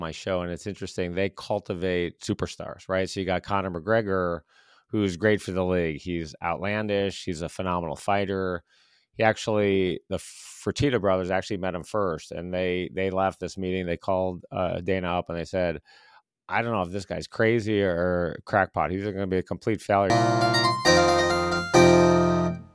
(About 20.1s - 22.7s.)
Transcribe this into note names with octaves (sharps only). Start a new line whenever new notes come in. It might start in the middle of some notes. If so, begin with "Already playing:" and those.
Already playing: C2 A#2 A#3 F4
F5
A#5
C6
F2 D#3 C4 D#4 A#5
F5
F5
D#5
F5
F5
F2 C3 F3 D#4 G5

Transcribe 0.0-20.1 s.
my show. And it's interesting. They cultivate superstars, right? So you got Conor McGregor, who's great for the league. He's outlandish. He's a phenomenal fighter. He actually, the Fertitta brothers actually met him first, and they they left this meeting. They called uh, Dana up and they said, "I don't know if this guy's crazy or crackpot. He's going to be a complete failure.